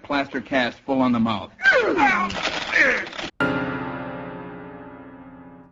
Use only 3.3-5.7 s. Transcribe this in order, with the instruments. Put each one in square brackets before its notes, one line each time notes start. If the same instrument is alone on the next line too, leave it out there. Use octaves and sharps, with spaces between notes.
[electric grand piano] B1 F2 C#3 C4 D4 F6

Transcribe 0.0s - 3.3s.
plaster cast full on the mouth.